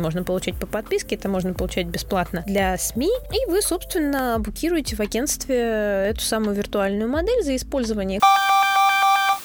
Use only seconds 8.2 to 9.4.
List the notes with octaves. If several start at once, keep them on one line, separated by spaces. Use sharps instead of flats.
G5 D6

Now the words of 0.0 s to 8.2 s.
можно получать по подписке, это можно получать бесплатно для СМИ. И вы, собственно, букируете в агентстве эту самую виртуальную модель, за использование